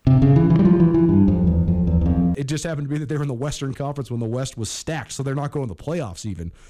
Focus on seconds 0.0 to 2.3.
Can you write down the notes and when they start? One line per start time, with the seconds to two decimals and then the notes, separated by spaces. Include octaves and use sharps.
0.07 C3
0.22 C#3
0.36 E3
0.50 E3
0.59 G3
0.65 F3
0.80 E3
0.94 E3
1.09 G2
1.28 F2
1.47 E2
1.68 F2
1.87 E2
2.01 E2
2.06 F2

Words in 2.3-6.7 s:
It just happened to be that they were in the Western Conference when the West was stacked, so they're not going to the playoffs even.